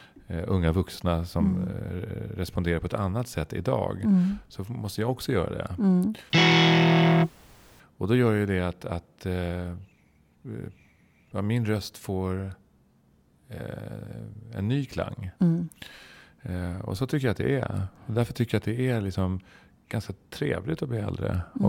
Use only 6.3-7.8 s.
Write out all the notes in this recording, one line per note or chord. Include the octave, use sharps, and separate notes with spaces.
E3 F#4